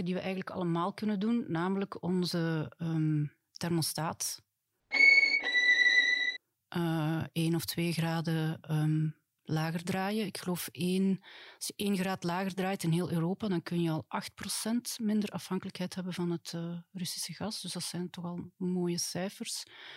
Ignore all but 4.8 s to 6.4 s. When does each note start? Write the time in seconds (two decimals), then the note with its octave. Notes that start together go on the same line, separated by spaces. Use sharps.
4.94 C#7
5.44 B6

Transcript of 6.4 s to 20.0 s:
uh, één of twee graden um, lager draaien. Ik geloof één, als je één graad lager draait in heel Europa, dan kun je al 8% minder afhankelijkheid hebben van het uh, Russische gas. Dus dat zijn toch al mooie cijfers.